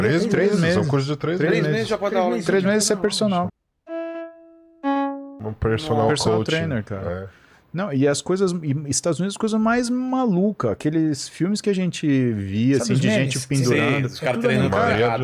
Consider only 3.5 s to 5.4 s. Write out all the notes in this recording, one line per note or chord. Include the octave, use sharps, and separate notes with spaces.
E4
C#4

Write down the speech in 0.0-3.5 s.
Três, Três meses. meses. São cursos de três, Três Três meses. meses já pode dar aula. Três meses é personal.